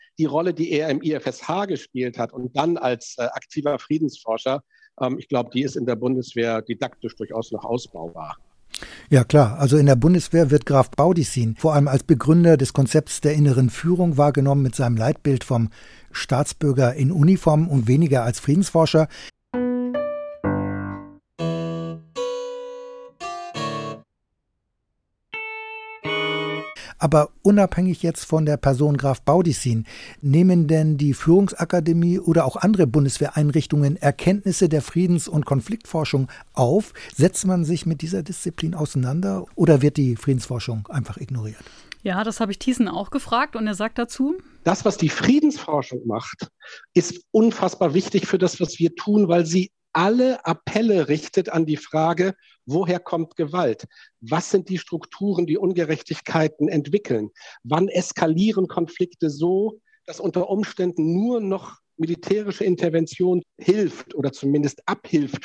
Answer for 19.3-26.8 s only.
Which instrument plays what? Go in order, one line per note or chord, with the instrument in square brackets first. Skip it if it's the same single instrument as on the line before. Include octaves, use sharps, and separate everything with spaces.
[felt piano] B3
D5
G1
[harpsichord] E2 E3
C#4 B4
F4 G4
A2 D3 A3 A#4 C#5 A#5
[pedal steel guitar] A4
[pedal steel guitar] D#3 D4 B4 [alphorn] G#4 [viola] D#5 C#6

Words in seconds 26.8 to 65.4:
Aber unabhängig jetzt von der Person Graf Baudissin, nehmen denn die Führungsakademie oder auch andere Bundeswehreinrichtungen Erkenntnisse der Friedens- und Konfliktforschung auf? Setzt man sich mit dieser Disziplin auseinander oder wird die Friedensforschung einfach ignoriert? Ja, das habe ich Thiessen auch gefragt und er sagt dazu. Das, was die Friedensforschung macht, ist unfassbar wichtig für das, was wir tun, weil sie alle Appelle richtet an die Frage, woher kommt Gewalt? Was sind die Strukturen, die Ungerechtigkeiten entwickeln? Wann eskalieren Konflikte so, dass unter Umständen nur noch militärische Intervention hilft oder zumindest abhilft